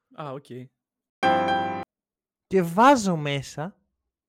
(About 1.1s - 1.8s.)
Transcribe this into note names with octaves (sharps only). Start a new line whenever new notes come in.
G2 F3 C4 E4 G5
G5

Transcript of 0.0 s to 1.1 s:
Α, οκ.